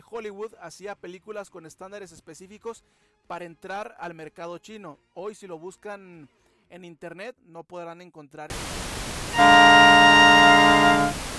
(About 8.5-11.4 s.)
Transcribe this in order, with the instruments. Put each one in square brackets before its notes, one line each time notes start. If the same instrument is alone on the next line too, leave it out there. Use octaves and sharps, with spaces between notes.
[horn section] D3 G#3 F5 [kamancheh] A#5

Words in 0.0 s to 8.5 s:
Hollywood hacía películas con estándares específicos para entrar al mercado chino. Hoy si lo buscan en internet no podrán encontrar